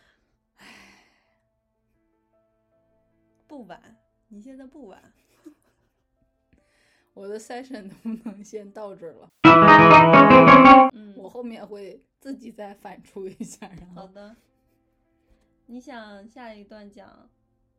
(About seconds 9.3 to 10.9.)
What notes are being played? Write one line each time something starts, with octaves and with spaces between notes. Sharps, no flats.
E3 E4 E5
G#3
D#4 D#5
E3
D#4 D#5
E3
G#3 C#4 C#5
E3 C4 C5
C4 C#4 C#5
C4 C#4 C#5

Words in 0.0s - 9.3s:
不晚，你现在不晚。我的 session 能不能先到这儿了？